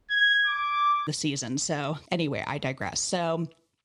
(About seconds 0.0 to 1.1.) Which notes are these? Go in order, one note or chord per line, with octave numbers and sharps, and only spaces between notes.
G#6
D6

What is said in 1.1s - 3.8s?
the season. So anyway, I digress. So